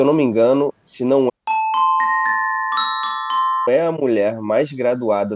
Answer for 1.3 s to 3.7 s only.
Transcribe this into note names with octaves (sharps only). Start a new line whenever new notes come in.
A5
C6
A#6
A6
D6
E6
D6
C6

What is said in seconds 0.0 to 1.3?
eu não me engano, se não